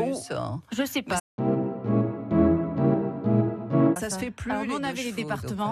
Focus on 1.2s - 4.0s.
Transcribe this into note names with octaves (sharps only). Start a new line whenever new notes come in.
C3 G3 A#3 E4
A#2 G#3 C#4 E4
E2 E3 G#3 C#4 E4
C#3 G3 A#3 E4
A#2 G#3 E4
C#3 E3 A#3 C#4 E4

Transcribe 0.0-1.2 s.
Oh, hein. Je sais pas.